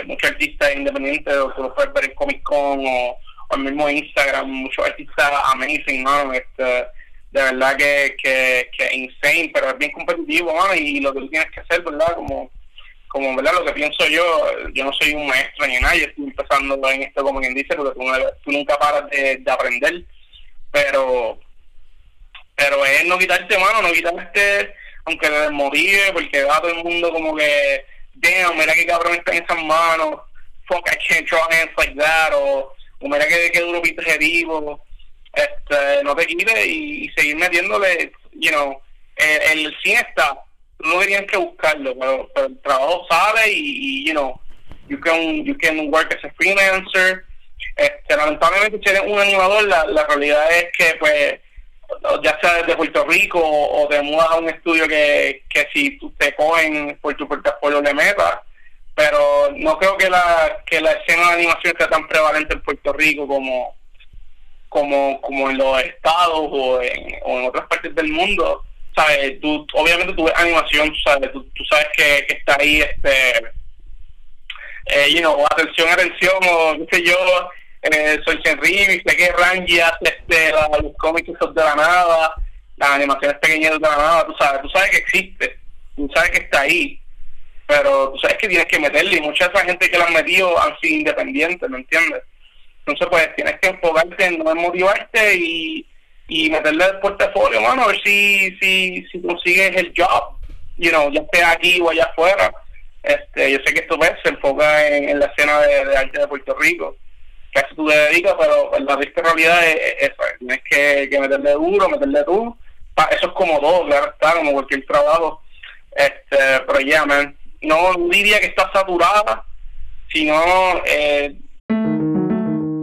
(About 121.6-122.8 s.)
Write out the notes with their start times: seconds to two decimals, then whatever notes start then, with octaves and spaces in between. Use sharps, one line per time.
121.70 A3
121.84 D#3
122.00 D#3
122.15 F#3
122.30 A3
122.46 D#3
122.60 D#3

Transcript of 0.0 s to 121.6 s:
muchos artistas independientes o que lo puedes ver en Comic Con o o el mismo Instagram, muchos artistas amazing, ¿no? Este, de verdad que, que, que insane, pero es bien competitivo, ¿no? Y lo que tú tienes que hacer, ¿verdad? Como, como ¿verdad? Lo que pienso yo, yo no soy un maestro ni nadie, estoy empezando en esto como quien dice, porque tú, nunca paras de, de, aprender, pero pero es no quitarte mano, no quitarte, aunque te desmotive, porque va todo el mundo como que, damn, mira qué cabrón está en esas manos, fuck, I can't draw hands like that, o mira que, que duro vivo este, no te quites y, seguir metiéndole, you know, el, el no tenías que buscarlo, pero, el trabajo sale y, you know, you can, you can work as a freelancer. Este, lamentablemente si eres un animador, la, la realidad es que pues ya sea desde Puerto Rico o, te mudas a un estudio que, que si te cogen por tu portafolio de meta pero no creo que la que la escena de animación sea tan prevalente en Puerto Rico como como como en los estados o en, o en otras partes del mundo sabes tú obviamente tú ves animación tú sabes tú, sabes que, está ahí este eh, you know, atención atención o no sé yo eh, soy Henry sé que Rangi hace este los cómics de la nada las animaciones pequeñas de la nada tú sabes tú sabes que existe tú sabes que está ahí pero tú sabes que tienes que meterle y mucha de esa gente que la han metido han sido independientes, ¿me entiendes? Entonces, pues tienes que enfocarte en no motivarte y, y meterle el portafolio, mano, a ver si, si, si consigues el job, you know, ya sea aquí o allá afuera. Este, yo sé que esto pues, se enfoca en, la escena de, arte de Puerto Rico, que a eso tú te dedicas, pero la triste realidad es, eso, tienes que, que meterle duro, meterle tú. Eso es como todo, claro está, como cualquier trabajo. Este, pero ya, man, no diría que está saturada, sino eh,